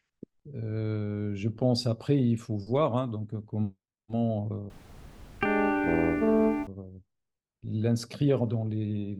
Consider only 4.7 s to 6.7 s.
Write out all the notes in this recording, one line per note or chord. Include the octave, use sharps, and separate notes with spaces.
G#3 D4 G4
E2
A3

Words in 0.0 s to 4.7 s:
euh, je pense après il faut voir hein, donc comment